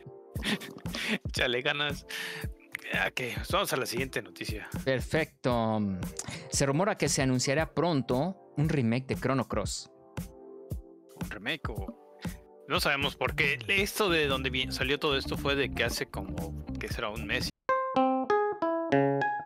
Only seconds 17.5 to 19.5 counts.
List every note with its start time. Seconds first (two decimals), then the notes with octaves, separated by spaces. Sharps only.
17.69 C5
17.96 C4
18.30 G#4
18.62 E4
18.92 C#3
19.21 G#5